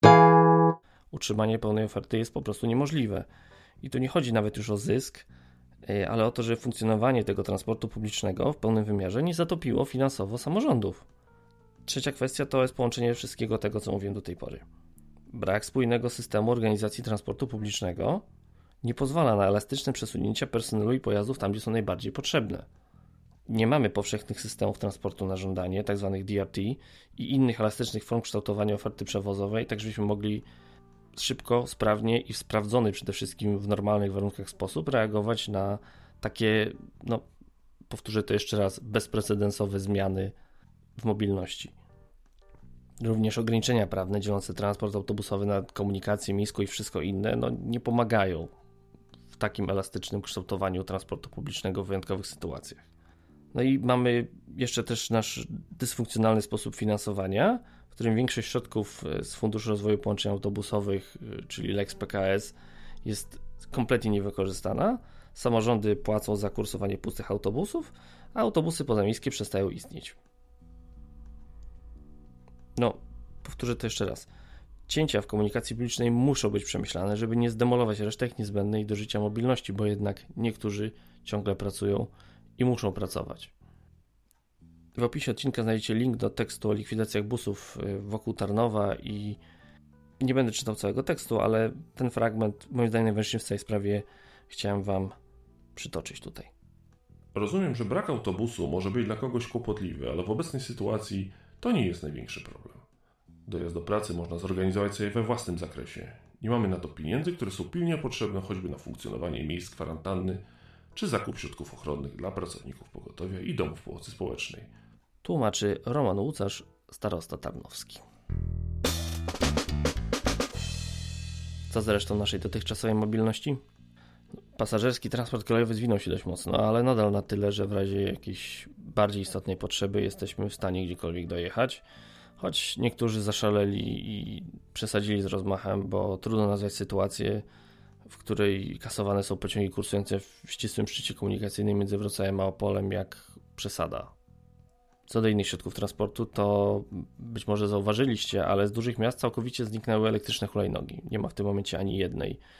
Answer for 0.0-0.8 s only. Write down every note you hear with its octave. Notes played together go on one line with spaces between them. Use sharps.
E3 G#4 F5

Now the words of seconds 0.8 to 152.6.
utrzymanie pełnej oferty jest po prostu niemożliwe. I tu nie chodzi nawet już o zysk, ale o to, że funkcjonowanie tego transportu publicznego w pełnym wymiarze nie zatopiło finansowo samorządów. Trzecia kwestia to jest połączenie wszystkiego tego, co mówiłem do tej pory. Brak spójnego systemu organizacji transportu publicznego nie pozwala na elastyczne przesunięcia personelu i pojazdów tam, gdzie są najbardziej potrzebne. Nie mamy powszechnych systemów transportu na żądanie, tzw. Tak DRT i innych elastycznych form kształtowania oferty przewozowej, tak żebyśmy mogli szybko, sprawnie i w sprawdzony przede wszystkim w normalnych warunkach sposób reagować na takie, no powtórzę to jeszcze raz, bezprecedensowe zmiany w mobilności. Również ograniczenia prawne dzielące transport autobusowy na komunikację miejską i wszystko inne no, nie pomagają w takim elastycznym kształtowaniu transportu publicznego w wyjątkowych sytuacjach. No i mamy jeszcze też nasz dysfunkcjonalny sposób finansowania, w którym większość środków e, z Funduszu Rozwoju Połączeń Autobusowych, e, czyli Lex PKS, jest kompletnie niewykorzystana. Samorządy płacą za kursowanie pustych autobusów, a autobusy pozamiejskie przestają istnieć. No, powtórzę to jeszcze raz. Cięcia w komunikacji publicznej muszą być przemyślane, żeby nie zdemolować resztek niezbędnej do życia mobilności, bo jednak niektórzy ciągle pracują i muszą pracować. W opisie odcinka znajdziecie link do tekstu o likwidacjach busów y, wokół Tarnowa i nie będę czytał całego tekstu, ale ten fragment, moim zdaniem, najważniejszy w całej sprawie chciałem Wam przytoczyć tutaj. Rozumiem, że brak autobusu może być dla kogoś kłopotliwy, ale w obecnej sytuacji to nie jest największy problem. Dojazd do pracy można zorganizować sobie we własnym zakresie. Nie mamy na to pieniędzy, które są pilnie potrzebne choćby na funkcjonowanie miejsc kwarantanny czy zakup środków ochronnych dla pracowników pogotowia i domów pomocy społecznej. Tłumaczy Roman Łucarz, starosta tarnowski. Co z resztą naszej dotychczasowej mobilności? Pasażerski transport kolejowy zwinął się dość mocno, ale nadal na tyle, że w razie jakiejś bardziej istotnej potrzeby jesteśmy w stanie gdziekolwiek dojechać. Choć niektórzy zaszaleli i przesadzili z rozmachem, bo trudno nazwać sytuację, w której kasowane są pociągi kursujące w ścisłym szczycie komunikacyjnym między Wrocławiem a Opolem, jak przesada. Co do innych środków transportu, to być może zauważyliście, ale z dużych miast całkowicie zniknęły elektryczne hulajnogi. Nie ma w tym momencie ani jednej